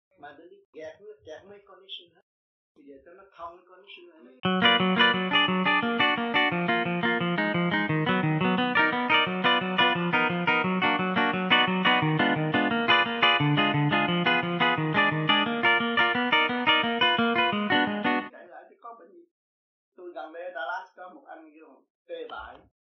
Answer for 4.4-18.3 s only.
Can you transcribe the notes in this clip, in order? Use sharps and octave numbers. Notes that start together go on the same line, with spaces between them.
F#3
A#3 F4 B4 D5
F#3
A#3 F4 B4 D5
F#3
D4 G#4 D5
F#3
D4 G#4 D5
A#3
D4 F#4 D5
A#3
D4 F#4 D5
F3
A#3 F4
F3
A#3 F4
F3
G#3 D#4
F3
G#3 D#4
D#3
F#3 B3
D#3
F#3 B3
B3
D#4 A#4 D5
B3
D#4 A#4 D5
F#3
B3 F4 B4 D5
F#3
B3 F4 B4 D5
F3
B3 D#4 A#4
F3
B3 D#4 A#4
F#3
A#3 D4 F#4
F#3
A#3 D4 F#4
F#3
B3 D#4 F#4 D5
F#3
B3 D#4 F#4 D5
D#3
G#3 B3 D4 F4
D#3
G#3 B3 D4 F4
A#3
F4 G#4 B4 D5
A#3
F4 G#4 B4 D5
D3
G#3 D4 F4 G#4
D3
G#3 D4 F4 G#4
F3
B3 F4 G#4 B4
F3
B3 F4 G#4 B4
D#3
G#3 D4 G#4 D5
D#3
G#3 D4 G#4 D5
A#3
F4 A#4 D5
A#3
F4 A#4 D5
B3
D#4 A#4 D5
B3
D#4 A#4 D5
A#3
F4 B4
A#3
F4 B4
G#3
B3 D4 F#4
G#3
B3 D4 F#4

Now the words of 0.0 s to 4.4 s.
Mà nó đi kẹt nó kẹt mấy condition hết. Bây giờ cho nó thông cái condition này nó Ừ.